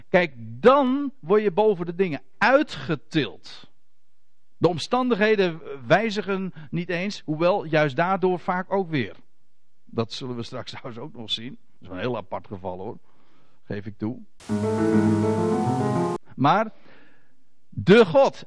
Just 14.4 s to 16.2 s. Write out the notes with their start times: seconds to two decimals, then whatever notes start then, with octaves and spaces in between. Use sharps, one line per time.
14.49 G#2
14.63 A3
14.78 E3
14.92 G#2
15.07 G#2
15.22 A3
15.37 F3
15.52 B3
15.66 C3
15.80 G#3
15.95 F3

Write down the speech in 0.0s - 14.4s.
Kijk, dan word je boven de dingen uitgetild. De omstandigheden wijzigen niet eens, hoewel juist daardoor vaak ook weer. Dat zullen we straks trouwens ook nog zien. Dat is een heel apart geval hoor, geef ik toe.